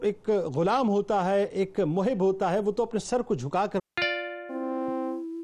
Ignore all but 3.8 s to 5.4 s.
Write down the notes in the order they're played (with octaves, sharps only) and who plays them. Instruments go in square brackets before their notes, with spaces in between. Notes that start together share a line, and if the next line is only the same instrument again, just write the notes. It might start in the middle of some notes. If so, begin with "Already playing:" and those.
[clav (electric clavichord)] F4 D5
[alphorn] C4 [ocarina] E4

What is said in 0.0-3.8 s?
ایک غلام ہوتا ہے، ایک محب ہوتا ہے، وہ تو اپنے سر کو جھکا کر